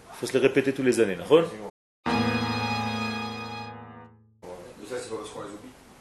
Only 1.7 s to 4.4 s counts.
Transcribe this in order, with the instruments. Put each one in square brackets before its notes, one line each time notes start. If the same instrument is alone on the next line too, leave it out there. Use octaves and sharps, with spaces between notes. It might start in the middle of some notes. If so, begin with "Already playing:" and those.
[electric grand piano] E2 A#3 B3 [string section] A2 G#5 D#6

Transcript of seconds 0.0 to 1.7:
Il faut se les répéter toutes les années. Mais